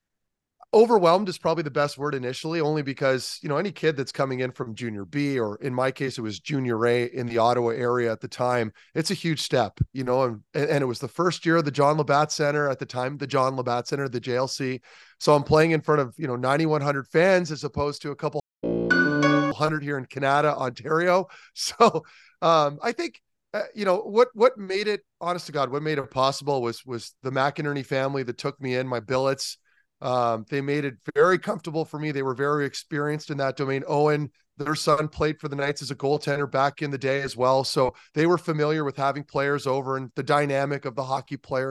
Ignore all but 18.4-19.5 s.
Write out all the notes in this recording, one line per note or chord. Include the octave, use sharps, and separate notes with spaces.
A#1
F2 F#6
D3
C#5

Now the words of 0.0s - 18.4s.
overwhelmed is probably the best word initially, only because, you know, any kid that's coming in from junior B, or in my case, it was junior A in the Ottawa area at the time, it's a huge step, you know, and, and it was the first year of the John Labatt Center at the time, the John Labatt Center, the JLC. So I'm playing in front of, you know, 9,100 fans as opposed to a couple